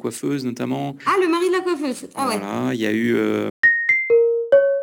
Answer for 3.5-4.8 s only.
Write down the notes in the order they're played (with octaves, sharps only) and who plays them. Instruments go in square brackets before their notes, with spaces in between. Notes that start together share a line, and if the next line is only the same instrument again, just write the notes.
[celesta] A#6
C7
A#4
C#5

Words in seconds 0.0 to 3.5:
Coiffeuse, notamment. Ah, Le Mari de la Coiffeuse Ah voilà, il y a eu